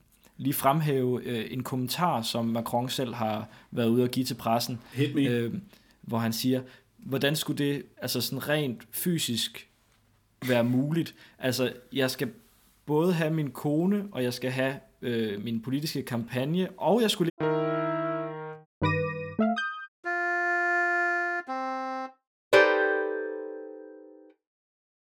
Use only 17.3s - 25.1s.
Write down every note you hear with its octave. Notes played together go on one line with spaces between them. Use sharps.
D#3 E4 A#4
G2 D#3 B4 D6 A#6 D#7
A3 E5 F5
D#6 G6
F4
C4
D#4 G4 A4 B4 C5 D5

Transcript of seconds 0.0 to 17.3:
lige fremhæve øh, en kommentar, som Macron selv har været ude og give til pressen, hit me. øh, hvor han siger, hvordan skulle det altså sådan rent fysisk være muligt? Altså, jeg skal både have min kone, og jeg skal have øh, min politiske kampagne, og jeg skulle